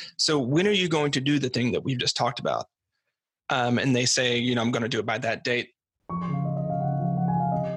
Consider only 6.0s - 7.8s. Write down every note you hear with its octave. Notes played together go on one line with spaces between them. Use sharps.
F3 C#6
C6
C#3
F5
F3 D#5
D#5
C#3
F5
C#3 F#5
F5
F3
F5
F3 F#5
G#5
F3
F5
C3 D#5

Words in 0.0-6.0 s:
So when are you going to do the thing that we've just talked about? Um, and they say, you know, I'm going to do it by that date